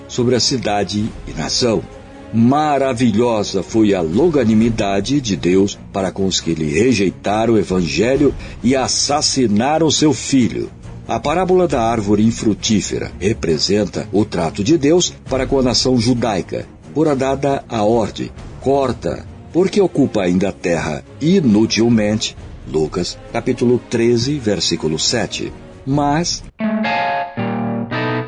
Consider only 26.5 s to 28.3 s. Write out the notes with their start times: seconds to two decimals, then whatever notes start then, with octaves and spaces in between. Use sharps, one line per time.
26.60 G#3 A3
26.84 C#5 D#5 F5 G#5 A5
27.37 A#2 G3
27.91 B2 D#4 E4 A4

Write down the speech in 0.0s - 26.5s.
sobre a cidade e nação. Maravilhosa foi a longanimidade de Deus para com os que lhe rejeitaram o Evangelho e assassinaram seu filho. A parábola da árvore infrutífera representa o trato de Deus para com a nação judaica. Fora dada a ordem: corta, porque ocupa ainda a terra inutilmente. Lucas, capítulo 13, versículo 7. Mas